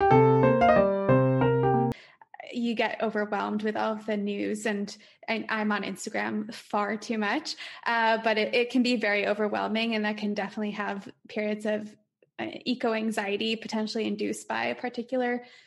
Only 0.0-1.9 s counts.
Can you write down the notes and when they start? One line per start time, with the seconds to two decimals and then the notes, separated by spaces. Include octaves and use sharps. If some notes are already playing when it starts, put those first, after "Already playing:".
0.01 G4
0.11 C3 A4
0.43 A#3 C5
0.61 F5
0.69 D#5
0.76 G3 D5
1.09 C3 C5
1.41 C3 A#4
1.63 G4
1.74 A#3